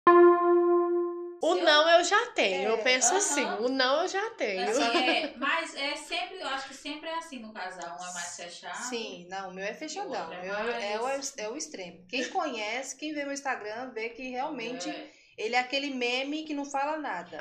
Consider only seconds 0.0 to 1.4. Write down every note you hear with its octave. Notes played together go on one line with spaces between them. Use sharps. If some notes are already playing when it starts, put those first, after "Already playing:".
F4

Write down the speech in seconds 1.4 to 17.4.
O eu- não eu já tenho, eu É, penso aham. assim, o não eu já tenho. Assim, é, mas é sempre, eu acho que sempre é assim no casal, um é mais fechado. Sim, não, o meu é fechadão. Outro é O meu é, é o, mais- é o extremo. Quem conhece, quem vê meu Instagram, vê que realmente É. ele é aquele meme que não fala nada.